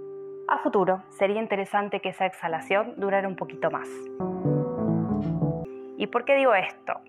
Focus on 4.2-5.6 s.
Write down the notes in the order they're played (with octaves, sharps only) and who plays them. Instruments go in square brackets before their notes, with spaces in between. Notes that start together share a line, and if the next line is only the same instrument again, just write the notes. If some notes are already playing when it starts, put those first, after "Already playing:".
Already playing: [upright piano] A1 F#3
[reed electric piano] D3 [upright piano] B3
[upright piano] A2
[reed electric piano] E3
[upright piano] D2 [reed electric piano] G#3
[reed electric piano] E3
[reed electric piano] D3 [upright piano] E3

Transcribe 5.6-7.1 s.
¿Y por qué digo esto?